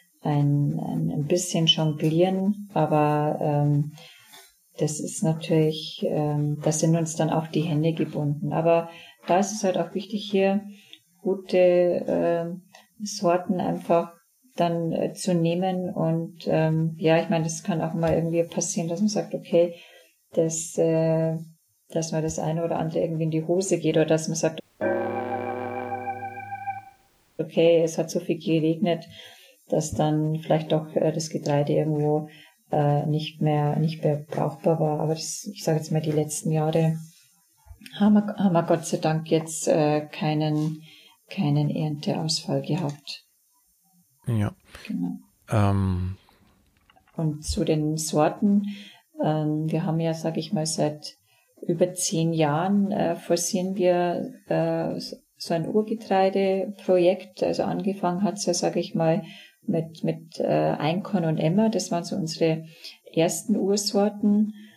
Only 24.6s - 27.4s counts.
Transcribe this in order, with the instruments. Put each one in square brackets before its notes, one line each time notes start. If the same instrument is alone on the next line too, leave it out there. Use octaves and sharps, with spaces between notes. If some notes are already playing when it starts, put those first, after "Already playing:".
[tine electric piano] G#2 [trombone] B2 [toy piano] F4 C#5 D#5 [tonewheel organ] G5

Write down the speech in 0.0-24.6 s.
ein, ein, ein bisschen jonglieren, aber ähm, das ist natürlich, ähm, da sind uns dann auch die Hände gebunden. Aber da ist es halt auch wichtig, hier gute äh, Sorten einfach dann äh, zu nehmen. Und ähm, ja, ich meine, das kann auch mal irgendwie passieren, dass man sagt, okay, das, äh, dass man das eine oder andere irgendwie in die Hose geht oder dass man sagt,